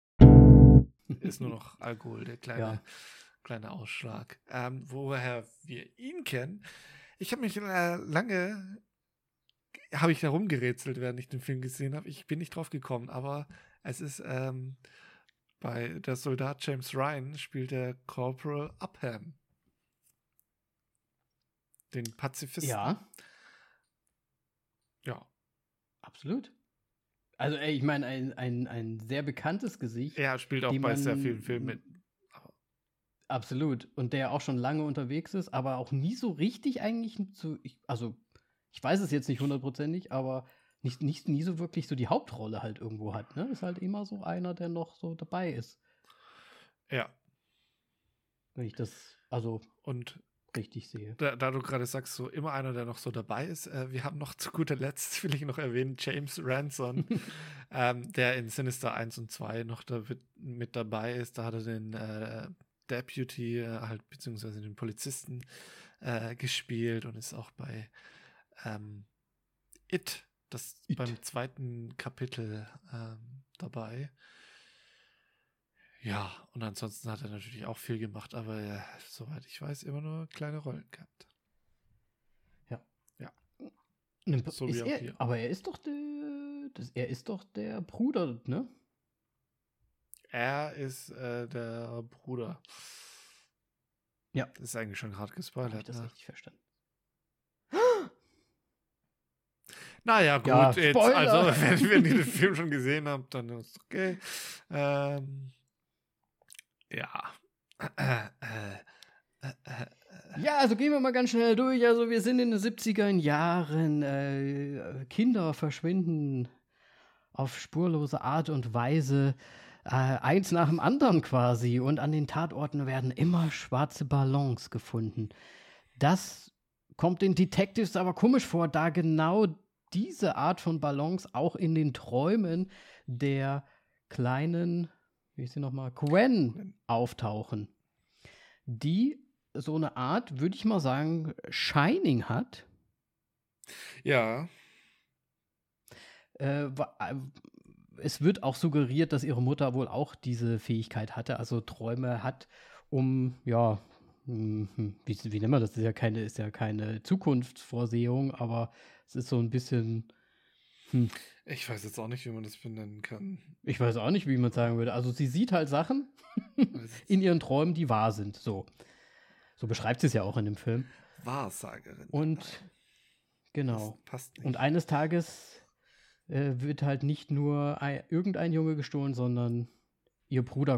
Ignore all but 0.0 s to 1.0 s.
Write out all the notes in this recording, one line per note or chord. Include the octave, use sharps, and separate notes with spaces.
C2 B2 D3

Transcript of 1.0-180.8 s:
ist nur noch Alkohol, der kleine, ja. kleine Ausschlag. Ähm, woher wir ihn kennen. Ich habe mich äh, lange habe ich da rumgerätselt, während ich den Film gesehen habe. Ich bin nicht drauf gekommen, aber es ist ähm, bei der Soldat James Ryan spielt der Corporal Upham den Pazifisten. Ja. Ja. Absolut. Also, ey, ich meine, ein, ein, ein sehr bekanntes Gesicht. Er spielt auch bei sehr vielen Filmen mit. Absolut. Und der auch schon lange unterwegs ist, aber auch nie so richtig eigentlich zu. Also, ich weiß es jetzt nicht hundertprozentig, aber nicht, nicht, nie so wirklich so die Hauptrolle halt irgendwo hat. Ne? Ist halt immer so einer, der noch so dabei ist. Ja. Wenn ich das, also. Und richtig sehe. Da, da du gerade sagst, so immer einer, der noch so dabei ist, äh, wir haben noch zu guter Letzt, will ich noch erwähnen, James Ranson, ähm, der in Sinister 1 und 2 noch da mit dabei ist. Da hat er den äh, Deputy, äh, halt, beziehungsweise den Polizisten äh, gespielt und ist auch bei ähm, It, das It. beim zweiten Kapitel ähm, dabei. Ja, und ansonsten hat er natürlich auch viel gemacht, aber äh, soweit ich weiß, immer nur kleine Rollen gehabt. Ja. Ja. So wie auch er, hier. Aber er ist doch der, das, er ist doch der Bruder, ne? Er ist äh, der Bruder. Ja. Das ist eigentlich schon gerade gespoilert. Hab ich das ne? richtig verstanden. Naja, gut, ja, jetzt, also wenn, wenn ihr den Film schon gesehen habt, dann ist es okay. Ähm, ja. Ja, also gehen wir mal ganz schnell durch. Also wir sind in den 70er Jahren. Äh, Kinder verschwinden auf spurlose Art und Weise. Äh, eins nach dem anderen quasi. Und an den Tatorten werden immer schwarze Ballons gefunden. Das kommt den Detectives aber komisch vor, da genau diese Art von Ballons auch in den Träumen der kleinen wie ist sie nochmal, Gwen auftauchen, die so eine Art, würde ich mal sagen, Shining hat. Ja. Äh, äh, es wird auch suggeriert, dass ihre Mutter wohl auch diese Fähigkeit hatte, also Träume hat, um, ja, wie, wie nennt man das? Das ist ja keine, ist ja keine Zukunftsvorsehung, aber es ist so ein bisschen hm. Ich weiß jetzt auch nicht, wie man das benennen kann. Ich weiß auch nicht, wie man sagen würde. Also sie sieht halt Sachen in ihren Träumen, die wahr sind. So. So beschreibt sie es ja auch in dem Film. Wahrsagerin. Und genau. Das passt nicht. Und eines Tages äh, wird halt nicht nur ein, irgendein Junge gestohlen, sondern ihr Bruder